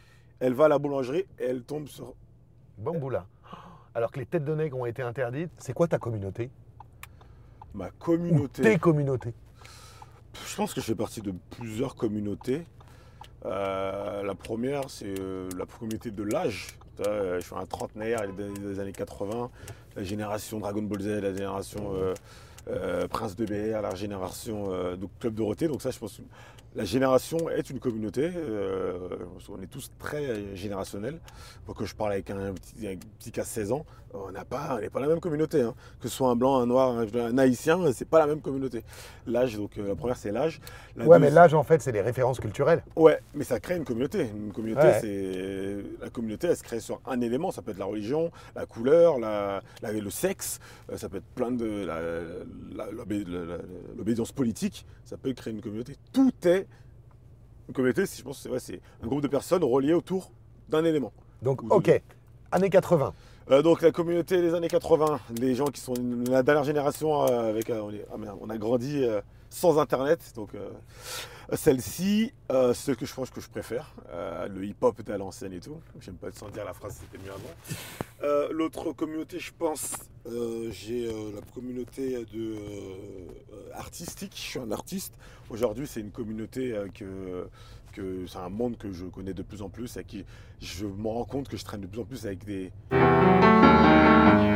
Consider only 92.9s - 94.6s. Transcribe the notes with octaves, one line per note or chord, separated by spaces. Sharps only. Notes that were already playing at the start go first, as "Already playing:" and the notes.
Already playing: E2 C3
E2
F#3
A3
D#2
D#3
A3
G#2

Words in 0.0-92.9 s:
Elle va à la boulangerie et elle tombe sur Bamboula. Alors que les têtes de nègres ont été interdites, c'est quoi ta communauté? Ma Ou communauté. tes communautés? Je pense que je fais partie de plusieurs communautés. Euh, la première, c'est euh, la communauté de l'âge. Euh, Je suis un trentenaire des, des années 80, la génération Dragon Ball Z, la génération euh, euh, Prince de BR, la génération Club Dorothée. Donc ça, je pense la génération est une communauté. euh, on est tous très générationnels. Pour que je parle avec un petit, un petit qui a 16 ans, on n'a pas, on n'est pas la même communauté. hein. Que ce soit un blanc, un noir, un, un haïtien, c'est pas la même communauté. L'âge, donc euh, la première c'est l'âge. Ouais, mais l'âge, en fait, c'est les références culturelles. Ouais, mais ça crée une communauté. Une communauté, Ouais. c'est la communauté, elle se crée sur un élément. Ça peut être la religion, la couleur, la, la- le sexe. euh, Ça peut être plein de l'obédience politique. Ça peut créer une communauté. Tout est une communauté. Je pense, que c'est ouais, un groupe de personnes reliées autour d'un élément. Donc, ok, années 80. Euh, donc la communauté des années 80, les gens qui sont la dernière génération euh, avec, euh, ah on a grandi sans internet, donc celle-ci, ce que je pense que je préfère, le hip-hop à l'ancienne et tout. J'aime pas sans dire la phrase, c'était mieux avant. L'autre communauté, je pense, j'ai la communauté de artistique. Je suis un artiste. Aujourd'hui, c'est une communauté que que c'est un monde que je connais de plus en plus, et qui je me rends compte que je traîne de plus en plus avec des